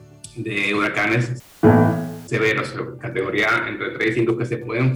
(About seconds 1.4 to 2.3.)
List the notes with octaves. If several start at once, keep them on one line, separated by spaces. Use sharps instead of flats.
B1 A2 E3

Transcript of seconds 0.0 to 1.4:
de huracanes